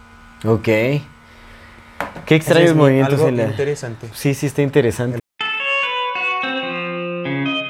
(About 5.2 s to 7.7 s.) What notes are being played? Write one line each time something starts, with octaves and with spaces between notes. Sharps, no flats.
A4
C#5
B4
F#4
C4
F3
C#3
D#5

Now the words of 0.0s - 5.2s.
Ok. Qué extraños es mi- movimientos algo en la... interesante. Sí, sí, está interesante.